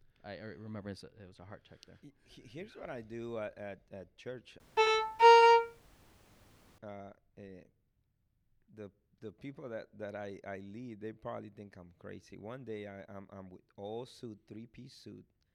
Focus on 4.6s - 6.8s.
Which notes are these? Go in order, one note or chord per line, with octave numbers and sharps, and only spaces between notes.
A4
A#4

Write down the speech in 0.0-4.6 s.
I, I remember it's a, it was a heart check there. He- he- Here's what I do at, at, at church.